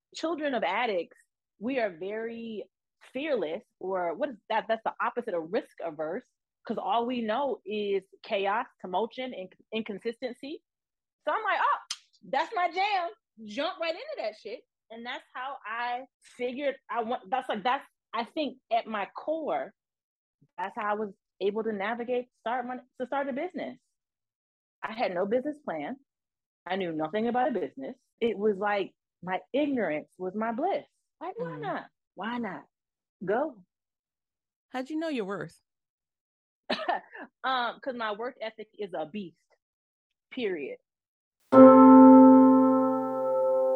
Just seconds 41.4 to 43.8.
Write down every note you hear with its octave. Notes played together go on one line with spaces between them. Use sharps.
C3 C4 A4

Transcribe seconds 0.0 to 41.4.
Children of addicts we are very fearless or what is that? That's the opposite of risk averse because all we know is chaos commotion and inconsistency. So i'm like oh that's my jam. Jump right into that shit. And that's how i figured i want that's like that's i think at my core that's how i was able to navigate start my to start a business. I had no business plan. I knew nothing about a business. It was like my ignorance was my bliss like, why mm. not? Why not? Go. How'd you know your worth? um, because my work ethic is a beast. Period.